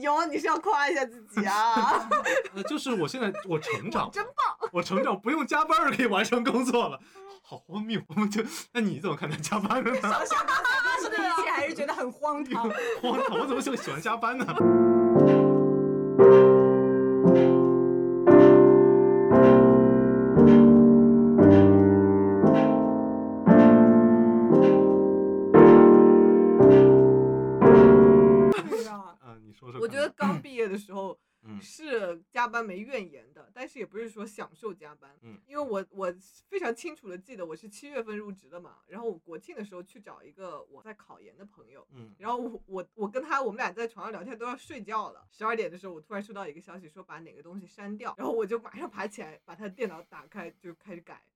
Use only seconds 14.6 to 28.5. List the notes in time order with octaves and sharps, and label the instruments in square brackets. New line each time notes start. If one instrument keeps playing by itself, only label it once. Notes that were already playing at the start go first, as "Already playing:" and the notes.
Already playing: [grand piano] A2 F3 A#3 F4
D3 G3 C4
C3 G3 C4 G4 A#4
C3 F3 C4
C3 G3 D4 F4
C2 A#2 G3 C4
D#2 D3 G3 A#3
G2 D#3 G3 D4
D#3 A3 C4
A#2 F3 A3 D4
D#3 G3 C4
D#3 G3 A#3 F4 A4
C2 C3 G3 D4 G4
D2 C3 G3 A#3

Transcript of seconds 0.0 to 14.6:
有，你是要夸一下自己啊？呃，就是我现在我成长，真棒！我成长不用加班就可以完成工作了，好荒谬。我们就，那你怎么看待加班的呢？想想刚才发生的一切， 还是觉得很荒唐。荒唐，我怎么就喜欢加班呢？